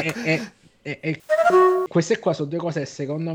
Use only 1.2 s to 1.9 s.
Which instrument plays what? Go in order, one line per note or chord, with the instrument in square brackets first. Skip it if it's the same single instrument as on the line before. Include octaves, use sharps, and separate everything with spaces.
[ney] D#5
E5
F5
F#4